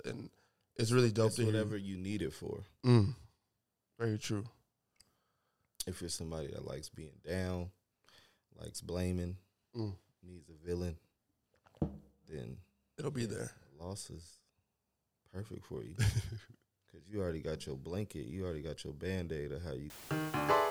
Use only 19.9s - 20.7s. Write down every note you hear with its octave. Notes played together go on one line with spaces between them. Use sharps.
D#3
D2 D4
G#4 A4 B4 D5 E5 C6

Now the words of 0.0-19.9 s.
And it's really dope It's whatever you need it for. Mm, very true. If you're somebody that likes being down, likes blaming, Mm. needs a villain, then It'll be there. loss is perfect for you because you already got your blanket, you already got your band aid of how you